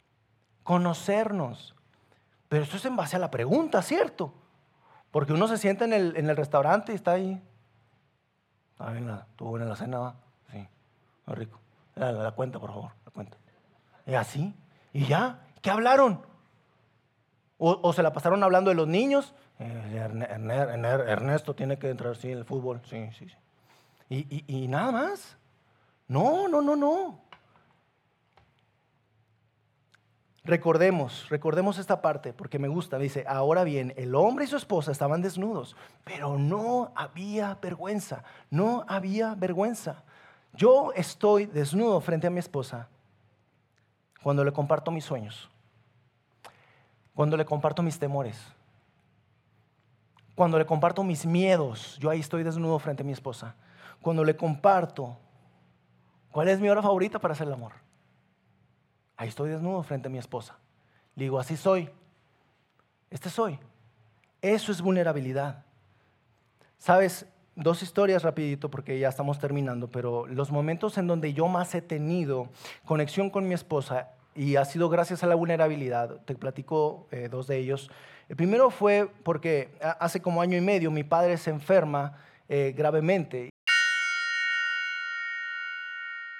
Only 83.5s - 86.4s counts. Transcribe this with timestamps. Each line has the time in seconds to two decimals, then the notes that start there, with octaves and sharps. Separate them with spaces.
83.67 F6 F#6 A#6 C#7 F7